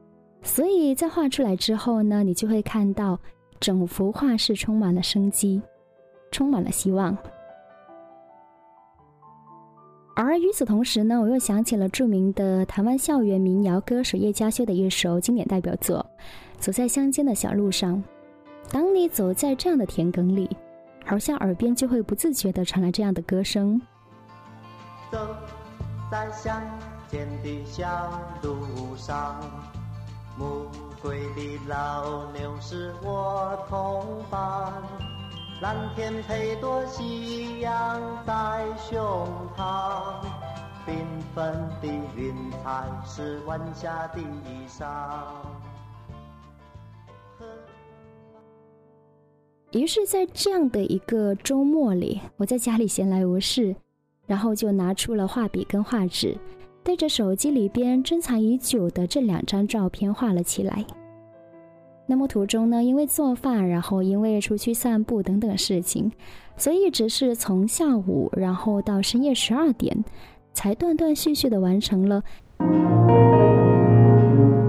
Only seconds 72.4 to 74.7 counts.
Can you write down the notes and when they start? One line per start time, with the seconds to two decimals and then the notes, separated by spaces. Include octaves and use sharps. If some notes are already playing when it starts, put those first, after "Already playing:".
72.60 F3 D#4
72.84 A#2 F4
73.08 C2 A#4
73.33 G#3 D#5
73.57 F3
73.81 A#2
74.06 G#3
74.29 C#3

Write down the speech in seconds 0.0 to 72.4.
所以在画出来之后呢，你就会看到整幅画是充满了生机，充满了希望。而与此同时呢，我又想起了著名的台湾校园民谣歌手叶嘉修的一首经典代表作《走在乡间的小路上》。当你走在这样的田埂里，好像耳边就会不自觉地传来这样的歌声：走在乡间的小路上，暮归的老牛是我同伴。蓝天配朵夕阳在胸膛，缤纷的云彩是晚霞的衣裳。于是，在这样的一个周末里，我在家里闲来无事，然后就拿出了画笔跟画纸，对着手机里边珍藏已久的这两张照片画了起来。那么途中呢，因为做饭，然后因为出去散步等等事情，所以一直是从下午，然后到深夜十二点，才断断续续的完成了